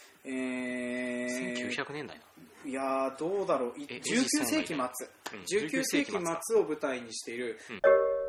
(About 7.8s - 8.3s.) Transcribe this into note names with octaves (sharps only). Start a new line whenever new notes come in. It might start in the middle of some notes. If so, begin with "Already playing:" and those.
G4 A#4 C#5 D#5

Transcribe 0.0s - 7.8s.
えー、1900年代だ いやーどうだろう。いえ19世紀末。うん 19世紀末を舞台にしている、うん。